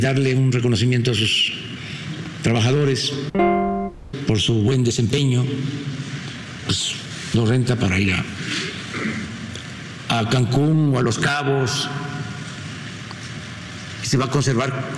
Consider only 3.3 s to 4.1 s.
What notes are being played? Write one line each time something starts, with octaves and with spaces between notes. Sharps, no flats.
G3 F4